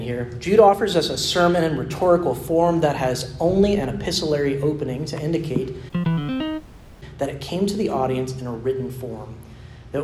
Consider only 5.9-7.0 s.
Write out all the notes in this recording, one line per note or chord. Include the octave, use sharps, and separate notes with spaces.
F3
E3
D3
C4
D#4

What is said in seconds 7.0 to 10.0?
that it came to the audience in a written form, that